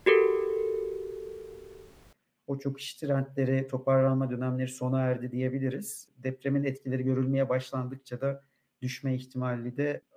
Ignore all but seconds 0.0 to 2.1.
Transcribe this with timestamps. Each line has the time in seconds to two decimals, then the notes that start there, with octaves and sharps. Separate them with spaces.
0.06 F#4 G4 A4 A#4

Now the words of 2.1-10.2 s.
O çok iş trendleri, toparlanma dönemleri sona erdi diyebiliriz. Depremin etkileri görülmeye başlandıkça da düşme ihtimali de